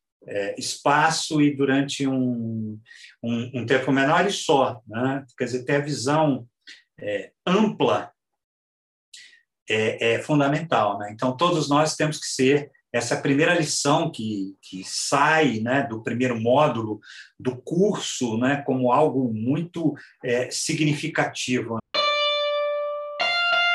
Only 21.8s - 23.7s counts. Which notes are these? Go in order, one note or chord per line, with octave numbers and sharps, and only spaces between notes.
D5
F5
F5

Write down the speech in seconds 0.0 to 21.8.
é, espaço e durante um, um, um, tempo menor e só. Né? Quer dizer, ter a visão é, ampla é, é fundamental. Né? Então, todos nós temos que ser essa primeira lição que, que sai né, do primeiro módulo do curso né, como algo muito é, significativo.